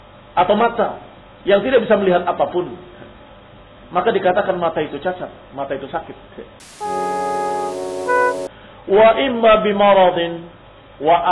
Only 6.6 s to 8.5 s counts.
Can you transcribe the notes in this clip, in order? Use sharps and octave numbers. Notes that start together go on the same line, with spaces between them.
F#2 D3 F#3 G#4
B4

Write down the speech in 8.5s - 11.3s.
Wa imma bimaradin wa